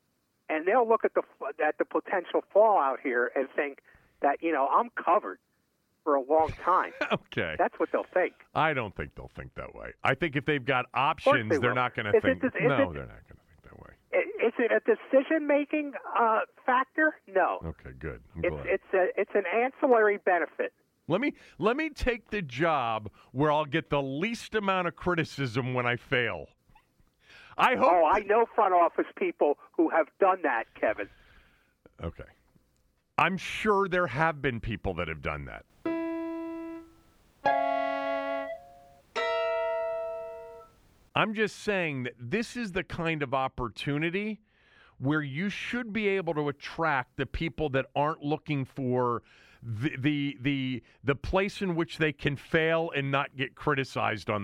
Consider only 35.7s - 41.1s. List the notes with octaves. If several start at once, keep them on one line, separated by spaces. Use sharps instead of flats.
E4
C#4 C#5 E5 F5 G#5
A#4 E5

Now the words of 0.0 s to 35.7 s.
and they'll look at the at the potential fallout here and think that you know I'm covered for a long time. Okay. That's what they'll think. I don't think they'll think that way. I think if they've got options, they they're not going to it think. is no, it- they're not going to think that way. Is it a decision making uh, factor? No. Okay, good. I'm It's glad. it's a it's an ancillary benefit. let me let me take the job where I'll get the least amount of criticism when I fail. I hope. Oh, I know front office people who have done that, Kevin. Okay. I'm sure there have been people that have done that.